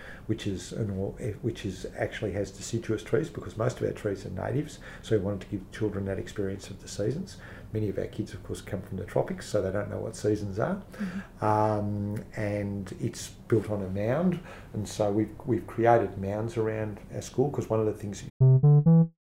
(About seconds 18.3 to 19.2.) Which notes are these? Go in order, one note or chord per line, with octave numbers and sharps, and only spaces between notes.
C3
D3
E3